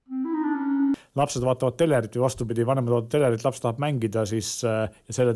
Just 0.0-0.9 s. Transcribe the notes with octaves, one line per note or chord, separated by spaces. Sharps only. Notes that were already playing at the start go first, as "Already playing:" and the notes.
C4
E4
D#4
D4
C#4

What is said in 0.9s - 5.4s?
lapsed vaatavad telerit või vastupidi, vanemad vaatavad telerit, laps tahab mängida, siis äh, ja selle